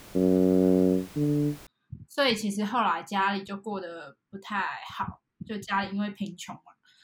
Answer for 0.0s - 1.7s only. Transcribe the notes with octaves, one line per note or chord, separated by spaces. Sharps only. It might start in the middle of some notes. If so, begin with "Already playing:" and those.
F#2
D3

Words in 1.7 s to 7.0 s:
所以其实后来家里就过得不太好，就家里因为贫穷嘛，